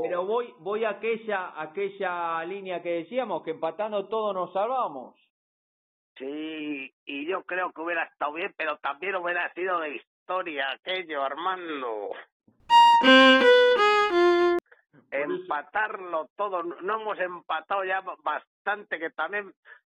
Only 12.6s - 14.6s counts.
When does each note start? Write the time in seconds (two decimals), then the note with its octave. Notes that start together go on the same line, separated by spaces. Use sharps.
12.71 A#5
13.04 C4
13.43 B4
13.78 G#4
14.12 F4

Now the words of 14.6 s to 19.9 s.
empatarlo todo. No hemos empatado ya bastante, que también